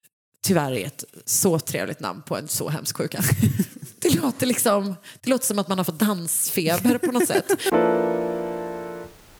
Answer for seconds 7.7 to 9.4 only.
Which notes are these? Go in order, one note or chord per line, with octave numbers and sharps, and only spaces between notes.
F3 A#3 D4 E4 A4 B4